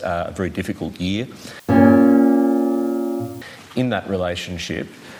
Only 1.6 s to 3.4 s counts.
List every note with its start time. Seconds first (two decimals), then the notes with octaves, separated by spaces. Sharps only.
1.69 A#2 C#4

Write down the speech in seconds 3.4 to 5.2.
in that relationship.